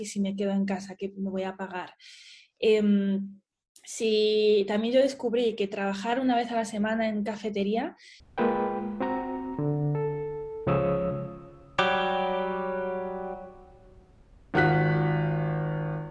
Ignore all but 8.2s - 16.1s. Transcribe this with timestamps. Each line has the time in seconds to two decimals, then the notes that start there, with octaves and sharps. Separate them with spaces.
8.38 G#3 A#3 F4 B4 G5
9.00 C4 F#4 A#5
9.59 D3
9.95 A4
10.66 C#2 C#3 F3 C#5 D#6 E6
11.79 F#3 G3 G4
14.54 G#1 F4 F#4 F#6 B6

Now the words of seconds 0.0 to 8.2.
si me quedo en casa, que me voy a pagar. Em, si también yo descubrí que trabajar una vez a la semana en cafetería